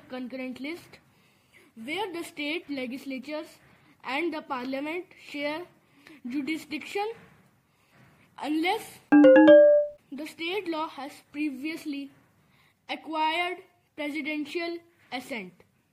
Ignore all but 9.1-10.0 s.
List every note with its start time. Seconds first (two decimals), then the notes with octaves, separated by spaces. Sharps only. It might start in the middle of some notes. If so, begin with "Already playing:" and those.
9.12 D4
9.24 C5
9.36 D#4
9.48 D5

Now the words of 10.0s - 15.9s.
the state law has previously acquired presidential assent.